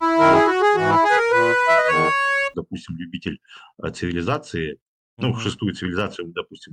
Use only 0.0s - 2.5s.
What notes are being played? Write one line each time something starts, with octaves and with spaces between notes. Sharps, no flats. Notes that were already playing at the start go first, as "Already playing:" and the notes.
Already playing: E4
F#2 D#3 A#4
G#4
F#4
G#4
G#2 E3 F#4
E4
G#4
B4
A#4
A#2 B4
E5
D#5
E2 D#3 C#5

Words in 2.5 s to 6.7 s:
допустим, любитель э, цивилизации, ну, mm-hmm. шестую цивилизацию, допустим,